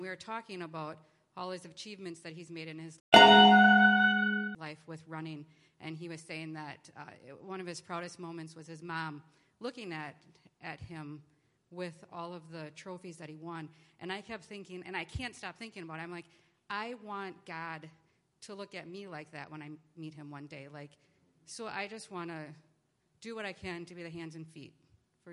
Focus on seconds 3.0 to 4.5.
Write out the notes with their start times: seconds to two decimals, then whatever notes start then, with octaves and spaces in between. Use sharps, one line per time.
3.14 G#3 F5 F#5 A#5 F#6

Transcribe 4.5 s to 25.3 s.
life with running. And he was saying that uh, one of his proudest moments was his mom looking at, at him with all of the trophies that he won. And I kept thinking, and I can't stop thinking about it. I'm like, I want God to look at me like that when I meet him one day. Like, so I just want to do what I can to be the hands and feet for